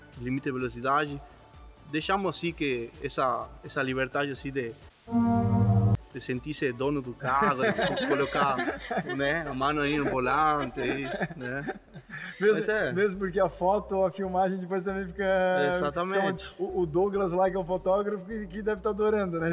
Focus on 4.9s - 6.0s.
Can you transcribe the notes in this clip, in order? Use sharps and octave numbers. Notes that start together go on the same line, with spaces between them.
A1 G2 A#3